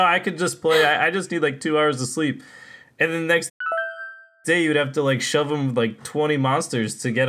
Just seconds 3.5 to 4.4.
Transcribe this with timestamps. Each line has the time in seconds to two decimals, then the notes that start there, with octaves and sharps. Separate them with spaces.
3.60 F#6
3.66 E6
3.72 E5
3.78 G6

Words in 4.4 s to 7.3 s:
day, you would have to like shove him with, like twenty monsters to get